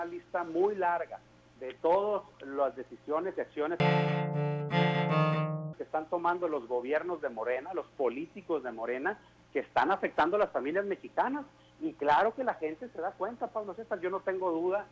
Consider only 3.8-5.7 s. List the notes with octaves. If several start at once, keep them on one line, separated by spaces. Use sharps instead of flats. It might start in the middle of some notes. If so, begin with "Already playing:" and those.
Already playing: D3 F3
D3
D3 F3
D#3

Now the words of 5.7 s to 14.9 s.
que están tomando los gobiernos de Morena, los políticos de Morena, que están afectando a las familias mexicanas. Y claro que la gente se da cuenta, Pablo César, yo no tengo duda,